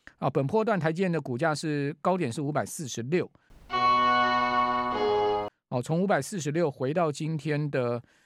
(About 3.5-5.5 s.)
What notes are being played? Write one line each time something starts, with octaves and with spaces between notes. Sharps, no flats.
B2 F#4
G#2 G#4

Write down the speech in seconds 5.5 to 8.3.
哦，从五百四十六回到今天的